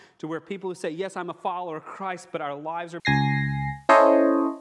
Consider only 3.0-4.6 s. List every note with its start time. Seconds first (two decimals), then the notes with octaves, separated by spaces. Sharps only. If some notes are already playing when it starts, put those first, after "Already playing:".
3.05 C#2 G#5 A#6 C7
3.89 C#4 E4 A4 C5 C#5 D#5